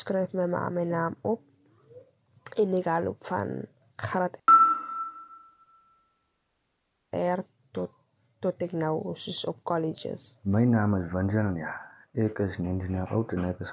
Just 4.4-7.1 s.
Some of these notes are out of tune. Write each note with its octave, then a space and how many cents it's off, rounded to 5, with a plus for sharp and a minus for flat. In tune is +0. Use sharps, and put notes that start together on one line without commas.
E6 +20